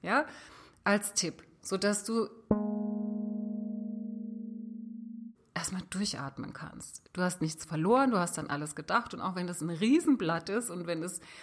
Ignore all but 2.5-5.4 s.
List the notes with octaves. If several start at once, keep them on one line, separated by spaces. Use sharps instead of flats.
G#3 A#3